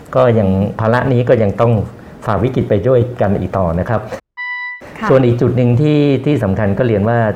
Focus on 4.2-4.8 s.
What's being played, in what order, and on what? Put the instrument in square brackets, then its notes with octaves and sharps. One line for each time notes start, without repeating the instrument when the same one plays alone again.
[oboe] B5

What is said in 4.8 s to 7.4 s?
ค่ะส่วนอีกจุดหนึ่งที่ที่สำคัญก็เรียนว่า